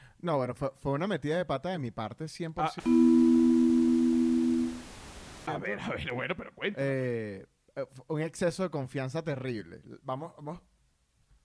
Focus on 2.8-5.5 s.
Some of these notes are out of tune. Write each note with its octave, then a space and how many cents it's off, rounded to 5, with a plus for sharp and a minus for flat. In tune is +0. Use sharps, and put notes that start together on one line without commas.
B3 +5 E4 +0